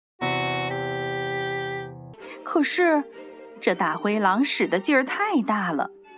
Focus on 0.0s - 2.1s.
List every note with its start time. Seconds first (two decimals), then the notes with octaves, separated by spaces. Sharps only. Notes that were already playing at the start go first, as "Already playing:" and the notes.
0.21 E2 C3 E3 F#4
0.70 G4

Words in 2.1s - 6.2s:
可是这大灰狼使的劲儿太大了，